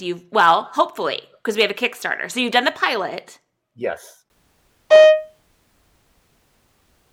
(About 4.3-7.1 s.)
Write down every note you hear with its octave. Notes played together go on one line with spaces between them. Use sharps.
D#5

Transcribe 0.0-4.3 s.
You've, well, hopefully, because we have a Kickstarter. So you've done the pilot. Yes.